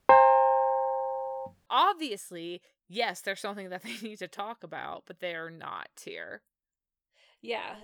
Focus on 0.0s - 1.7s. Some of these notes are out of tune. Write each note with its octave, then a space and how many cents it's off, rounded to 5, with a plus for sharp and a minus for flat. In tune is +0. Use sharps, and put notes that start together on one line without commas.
C5 +20 G5 +45 A#5 -30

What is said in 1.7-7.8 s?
obviously, yes, there's something that they need to talk about, but they are not here. Yeah,